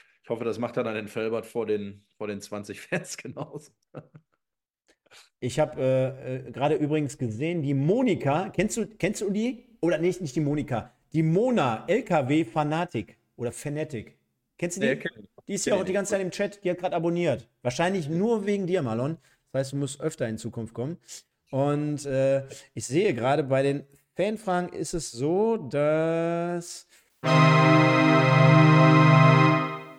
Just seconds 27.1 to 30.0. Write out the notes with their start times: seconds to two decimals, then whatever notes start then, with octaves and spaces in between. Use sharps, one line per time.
27.23 C3 D#3 C4 E5 C6 D#6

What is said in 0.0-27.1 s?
Ich hoffe, das macht er dann in Felbert vor den, vor den 20 Fans genauso. Ich habe äh, äh, gerade übrigens gesehen, die Monika, kennst du, kennst du die? Oder nicht, nicht die Monika, die Mona, LKW-Fanatik oder Fanatic. Kennst du die? Nee, die ist ja auch die ganze Zeit im Chat, die hat gerade abonniert. Wahrscheinlich nur wegen dir, Marlon. Das heißt, du musst öfter in Zukunft kommen. Und äh, ich sehe gerade bei den Fanfragen ist es so, dass.